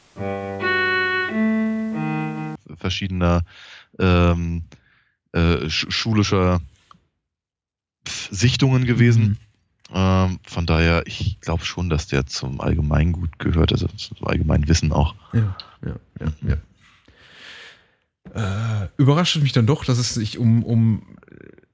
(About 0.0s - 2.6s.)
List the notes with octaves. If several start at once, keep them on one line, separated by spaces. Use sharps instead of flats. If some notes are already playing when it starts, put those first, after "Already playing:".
G2
F#4
A3
D#3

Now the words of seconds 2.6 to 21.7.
verschiedener ähm, äh, sch schulischer Sichtungen gewesen. Mhm. Ähm, von daher, ich glaube schon, dass der zum Allgemeingut gehört, also zum allgemeinen Wissen auch. Ja, ja, ja, ja. Äh, überrascht mich dann doch, dass es sich um, um